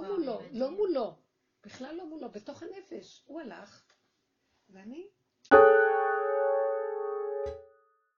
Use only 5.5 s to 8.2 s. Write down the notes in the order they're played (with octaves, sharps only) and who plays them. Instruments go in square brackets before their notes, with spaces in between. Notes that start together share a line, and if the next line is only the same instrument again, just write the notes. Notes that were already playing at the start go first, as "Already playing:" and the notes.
[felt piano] G#4 A4 C#5 G5 D#6 F#6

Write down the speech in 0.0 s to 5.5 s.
מולו, לא מולו. בכלל לא מולו, בתוך הנפש. הוא הלך, ואני,